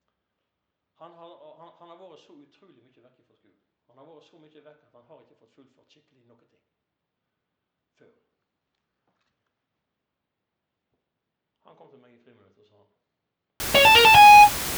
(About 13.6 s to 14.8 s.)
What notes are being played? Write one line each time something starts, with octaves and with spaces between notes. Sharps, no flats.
C#5
A5
A#4
A5
G#5